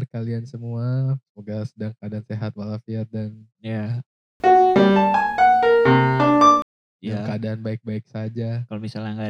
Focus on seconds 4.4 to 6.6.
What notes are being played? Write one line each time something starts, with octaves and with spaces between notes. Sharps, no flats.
F#4
G3
A5
G#5
F#5
A#4
C3
D4
D6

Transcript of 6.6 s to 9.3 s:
dalam Ya, keadaan baik-baik saja. kalau misalnya nggak